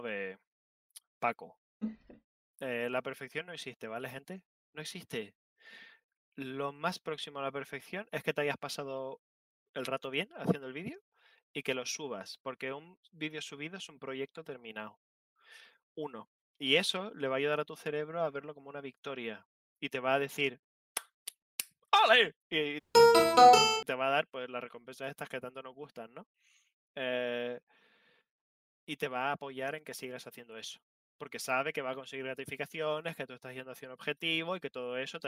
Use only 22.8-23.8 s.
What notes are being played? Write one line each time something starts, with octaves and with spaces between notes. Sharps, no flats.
A#4
E4
B3
A4